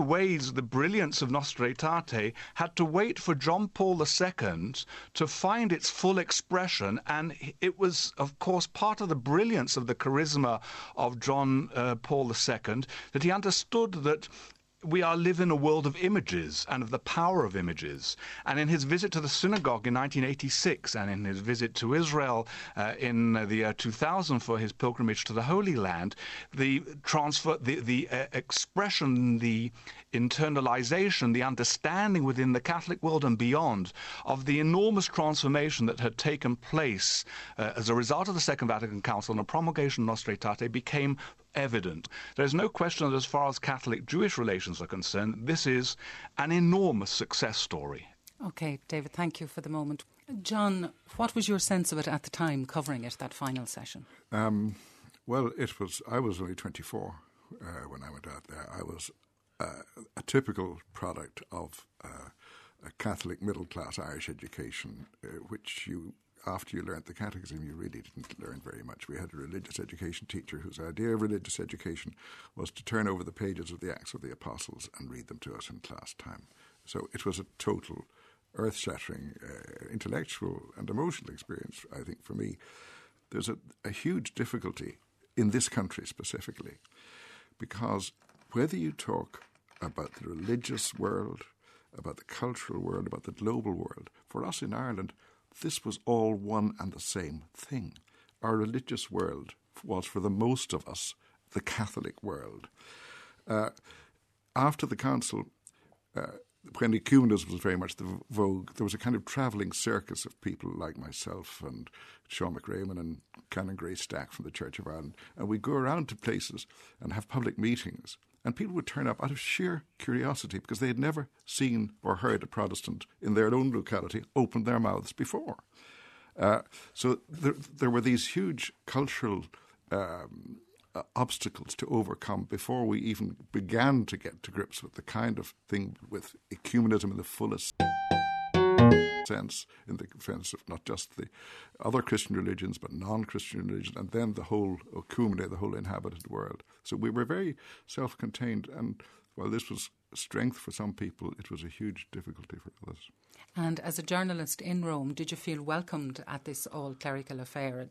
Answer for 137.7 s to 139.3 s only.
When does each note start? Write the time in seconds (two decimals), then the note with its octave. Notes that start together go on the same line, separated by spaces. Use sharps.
137.80 G5
138.11 G5
138.54 F#3
138.78 A#2
138.91 G#4